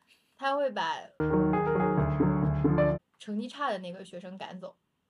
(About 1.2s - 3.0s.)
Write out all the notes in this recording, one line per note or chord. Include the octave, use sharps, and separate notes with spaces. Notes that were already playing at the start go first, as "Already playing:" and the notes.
Already playing: D#2 A#4
D#3 F#3
D#2 G#4
A#4
D#3 F#3 G#4
D2
D3 F#3
D2
D3 F3
D5